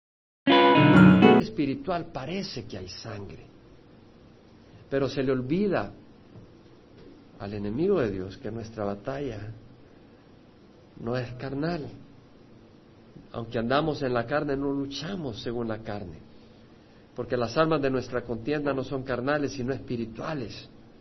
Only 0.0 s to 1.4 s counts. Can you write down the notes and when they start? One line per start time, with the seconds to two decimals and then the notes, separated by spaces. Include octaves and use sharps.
0.47 C#4 F4 B4
0.75 B1 D3 D#4
0.93 F#2 F6
1.22 A3 B3 F#4 G#4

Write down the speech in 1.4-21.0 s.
espiritual parece que hay sangre, pero se le olvida al enemigo de Dios que nuestra batalla no es carnal. Aunque andamos en la carne, no luchamos según la carne, porque las armas de nuestra contienda no son carnales, sino espirituales,